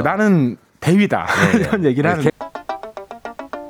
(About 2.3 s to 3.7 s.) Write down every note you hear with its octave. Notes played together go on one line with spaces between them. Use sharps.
C#4 E4
D4 F4
E4 G4
A3
G3
A#3
A#3 D4
C#4 E4
D4 F4